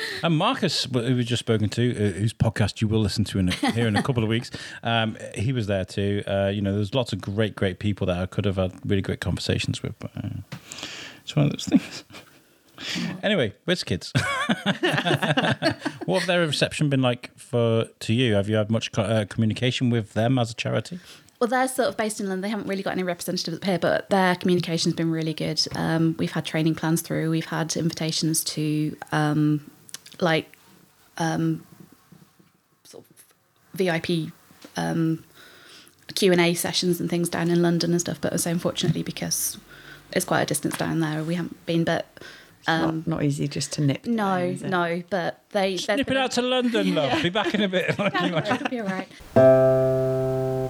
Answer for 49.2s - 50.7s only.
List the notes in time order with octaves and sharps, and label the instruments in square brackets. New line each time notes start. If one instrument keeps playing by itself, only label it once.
[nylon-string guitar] C3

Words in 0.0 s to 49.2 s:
and Marcus, who we've just spoken to, uh, whose podcast you will listen to in a, here in a couple of weeks, um, he was there too. Uh, you know, there's lots of great, great people that I could have had really great conversations with, but uh, it's one of those things. Anyway, Whizz Kidz? what have their reception been like for to you? Have you had much uh, communication with them as a charity? Well, they're sort of based in London. They haven't really got any representatives up here, but their communication's been really good. Um, we've had training plans through. We've had invitations to um, like um, sort of VIP um, Q and A sessions and things down in London and stuff. But so unfortunately, because it's quite a distance down there, we haven't been. But um, not, not easy just to nip. no, down, no. But they Snip it out to London, love. Be back in a bit. It'll be all right.